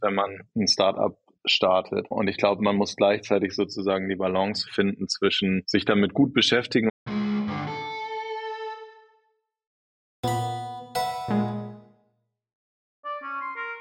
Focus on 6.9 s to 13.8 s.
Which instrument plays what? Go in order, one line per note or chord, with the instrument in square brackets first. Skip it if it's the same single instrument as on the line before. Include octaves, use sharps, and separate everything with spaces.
[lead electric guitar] C#2 G#3
G2 D3
A4
[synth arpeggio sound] A#2 [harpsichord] B3 B5
[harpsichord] B4 E5 F#5
[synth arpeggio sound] A#2 G#3
[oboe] D5
C#4
C6
A#4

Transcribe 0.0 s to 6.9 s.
wenn man ein Startup startet. Und ich glaube, man muss gleichzeitig sozusagen die Balance finden zwischen sich damit gut beschäftigen